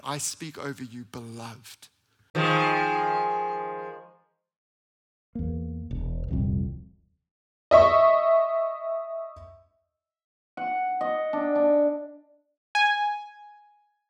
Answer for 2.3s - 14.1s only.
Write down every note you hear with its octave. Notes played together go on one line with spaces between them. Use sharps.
D#3 F3 G#3
E2 A#3
E1
D#1 C2 F2
D#5 E5 C#6
F#5
D#5
D4
D4
G#5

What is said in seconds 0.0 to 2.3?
I speak over you, beloved.